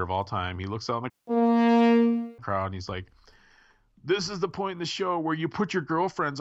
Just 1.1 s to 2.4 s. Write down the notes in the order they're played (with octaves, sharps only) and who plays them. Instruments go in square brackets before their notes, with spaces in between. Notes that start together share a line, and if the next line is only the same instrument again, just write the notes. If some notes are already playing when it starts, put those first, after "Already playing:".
[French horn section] A#3